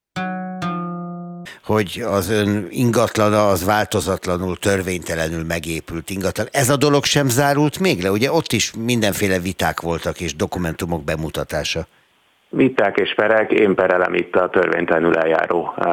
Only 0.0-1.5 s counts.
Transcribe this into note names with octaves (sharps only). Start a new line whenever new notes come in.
F#3
F3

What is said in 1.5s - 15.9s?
hogy az ön ingatlana az változatlanul, törvénytelenül megépült ingatlan. Ez a dolog sem zárult még le, ugye ott is mindenféle viták voltak és dokumentumok bemutatása. Viták és perek, én perelem itt a törvénytelenül eljáró